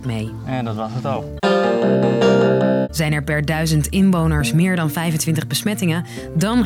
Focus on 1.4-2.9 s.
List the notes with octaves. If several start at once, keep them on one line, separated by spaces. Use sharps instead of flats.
F3 G3 F4
A#2
C2
A#2
C2 A#3 A#4
C2
C2